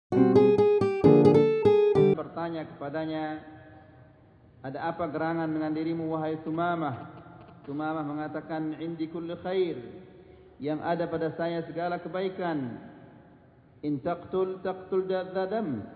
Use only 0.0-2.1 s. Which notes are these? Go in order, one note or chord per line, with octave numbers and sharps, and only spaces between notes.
B2 G3 C4 F#4
G#4
G#4
G4
D3 F3 A#3 D4 G#4
G#4
A4
G#4
D3 G3 G4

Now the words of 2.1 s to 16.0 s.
bertanya kepadanya, "Ada apa gerangan dengan dirimu wahai Tumamah?" Tumamah mengatakan, "Indi kulli khair." Yang ada pada saya segala kebaikan. In taqtul taqtul dadzadam.